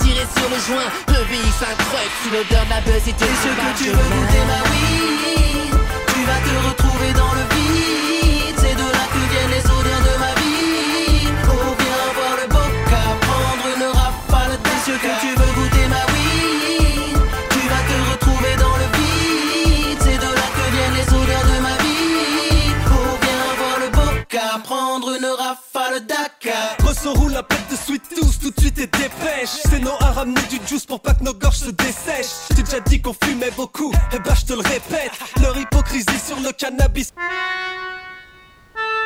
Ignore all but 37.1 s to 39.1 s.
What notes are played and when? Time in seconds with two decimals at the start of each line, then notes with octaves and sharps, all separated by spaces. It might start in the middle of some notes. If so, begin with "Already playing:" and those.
37.19 F4
37.29 F#4
38.76 A4